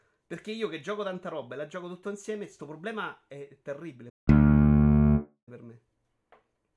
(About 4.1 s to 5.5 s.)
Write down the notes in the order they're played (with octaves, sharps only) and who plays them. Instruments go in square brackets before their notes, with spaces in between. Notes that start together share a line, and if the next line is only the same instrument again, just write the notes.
[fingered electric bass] D2